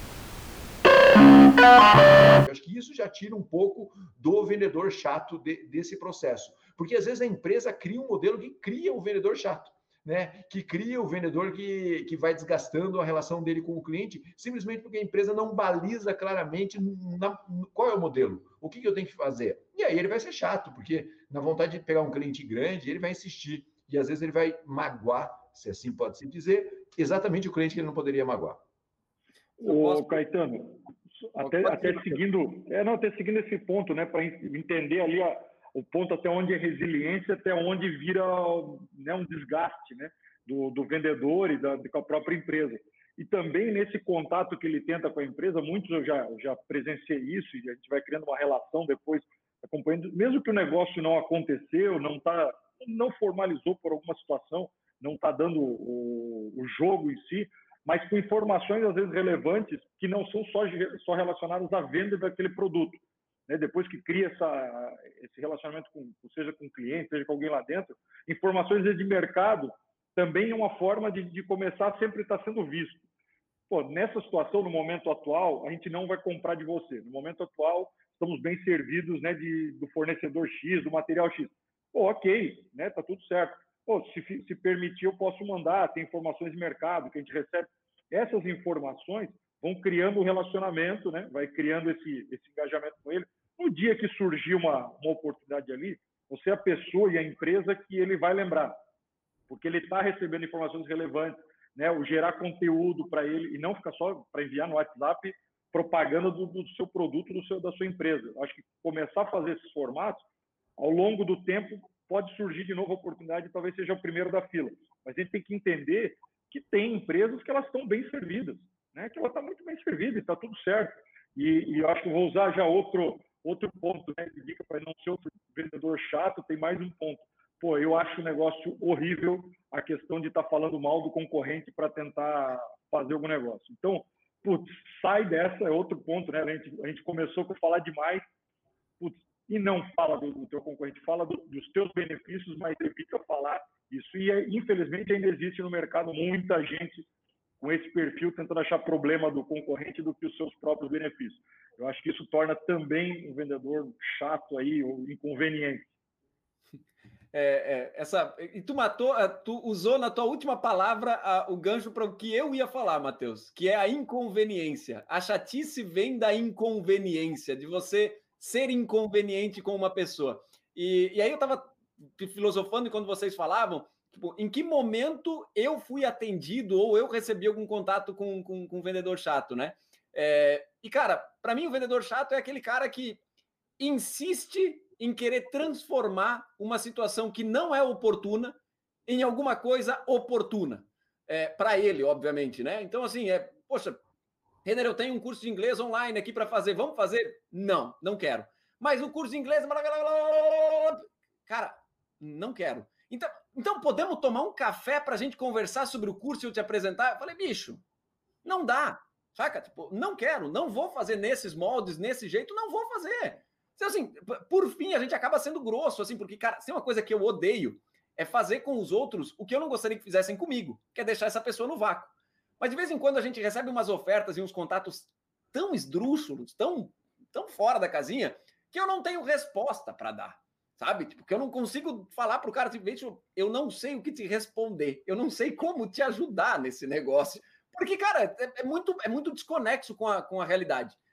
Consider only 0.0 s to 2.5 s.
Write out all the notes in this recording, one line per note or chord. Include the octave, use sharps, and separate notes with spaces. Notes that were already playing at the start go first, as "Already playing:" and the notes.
C5 C#5
G#3 C#4
B4 F#5
G#5 C6
C#2 D5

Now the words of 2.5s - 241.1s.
Eu acho que isso já tira um pouco do vendedor chato de, desse processo. Porque às vezes a empresa cria um modelo que cria o vendedor chato. Né, que cria o vendedor que, que vai desgastando a relação dele com o cliente, simplesmente porque a empresa não baliza claramente na, qual é o modelo, o que, que eu tenho que fazer. E aí ele vai ser chato, porque na vontade de pegar um cliente grande, ele vai insistir e às vezes ele vai magoar se assim pode se dizer, exatamente o cliente que ele não poderia magoar. O posso... Caetano, até, até seguindo, é, não, até seguindo esse ponto, né, para entender ali a, o ponto até onde é resiliência, até onde vira né, um desgaste, né, do, do vendedor e da, da própria empresa. E também nesse contato que ele tenta com a empresa, muitos eu já, já presenciei isso e a gente vai criando uma relação depois acompanhando, mesmo que o negócio não aconteceu, não tá, não formalizou por alguma situação, não está dando o, o, jogo em si, mas com informações às vezes relevantes que não são só, só relacionadas à venda daquele produto. Né? Depois que cria essa, esse relacionamento, com, seja com o cliente, seja com alguém lá dentro, informações de mercado também é uma forma de, de começar a sempre estar sendo visto. Pô, nessa situação, no momento atual, a gente não vai comprar de você. No momento atual, estamos bem servidos né, de, do fornecedor X, do material X. Pô, ok, né, tá tudo certo. Se, se permitir, eu posso mandar, tem informações de mercado que a gente recebe. Essas informações vão criando um relacionamento, né? vai criando esse, esse engajamento com ele. No dia que surgir uma, uma oportunidade ali, você é a pessoa e a empresa que ele vai lembrar, porque ele está recebendo informações relevantes, né? o gerar conteúdo para ele e não ficar só para enviar no WhatsApp propaganda do, do seu produto, do seu, da sua empresa. Acho que começar a fazer esses formatos, ao longo do tempo, pode surgir de novo a oportunidade, talvez seja o primeiro da fila. Mas a gente tem que entender que tem empresas que elas estão bem servidas, né? que ela está muito bem servida e está tudo certo. E, e, eu acho que vou usar já outro, outro ponto, né, de dica para não ser outro vendedor chato, tem mais um ponto. Pô, eu acho um negócio horrível a questão de estar tá falando mal do concorrente para tentar fazer algum negócio. Então, putz, sai dessa, é outro ponto, né? A gente, a gente começou com falar demais. Putz, e não fala do, do teu concorrente, fala do, dos teus benefícios, mas evita falar isso. E, infelizmente, ainda existe no mercado muita gente com esse perfil tentando achar problema do concorrente do que os seus próprios benefícios. Eu acho que isso torna também um vendedor chato aí, ou inconveniente. É, é, essa, e tu matou, é, tu usou na tua última palavra a, o gancho para o que eu ia falar, Matheus, que é a inconveniência. A chatice vem da inconveniência, de você ser inconveniente com uma pessoa. E, e aí eu estava filosofando quando vocês falavam, tipo, em que momento eu fui atendido ou eu recebi algum contato com, com, com um vendedor chato, né? É, e, cara, para mim o vendedor chato é aquele cara que insiste em querer transformar uma situação que não é oportuna em alguma coisa oportuna. É, para ele, obviamente, né? Então, assim, é, poxa, Renner, eu tenho um curso de inglês online aqui para fazer. Vamos fazer? Não, não quero. Mas o curso de inglês. Cara, não quero. Então, então podemos tomar um café para a gente conversar sobre o curso e eu te apresentar? Eu falei, bicho, não dá. Saca? Tipo, não quero, não vou fazer nesses moldes, nesse jeito, não vou fazer. Então, assim, por fim, a gente acaba sendo grosso, assim, porque, cara, se é uma coisa que eu odeio é fazer com os outros o que eu não gostaria que fizessem comigo, que é deixar essa pessoa no vácuo. Mas de vez em quando a gente recebe umas ofertas e uns contatos tão esdrúxulos, tão, tão fora da casinha, que eu não tenho resposta para dar. Sabe? Tipo, que eu não consigo falar para o cara, tipo, eu não sei o que te responder, eu não sei como te ajudar nesse negócio. Porque, cara, é, é muito, é muito desconexo com a, com a realidade.